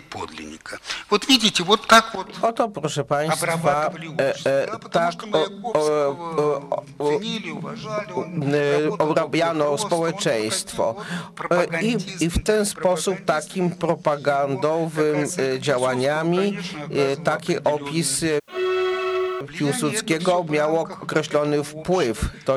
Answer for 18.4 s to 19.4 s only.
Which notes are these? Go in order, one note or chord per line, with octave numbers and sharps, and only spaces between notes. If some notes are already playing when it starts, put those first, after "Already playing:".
F#4 E5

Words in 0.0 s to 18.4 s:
подлинника. Вот видите, вот э, э, так э, вот Oto, proszę Państwa, tak obrabiano społeczeństwo i w ten sposób takim propagandowym działaniami taki opis